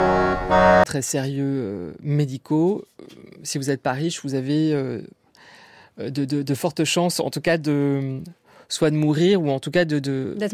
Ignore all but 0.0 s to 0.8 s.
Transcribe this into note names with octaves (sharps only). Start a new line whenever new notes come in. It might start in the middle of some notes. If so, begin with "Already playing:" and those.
Already playing: F#2 D#3 F#3 C#4 F#4
F#2 F#3 D#4 F#4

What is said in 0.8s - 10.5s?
très sérieux euh, médicaux, si vous n'êtes pas riche, vous avez de, fortes chances, en tout cas, de soit de mourir ou en tout cas de d'être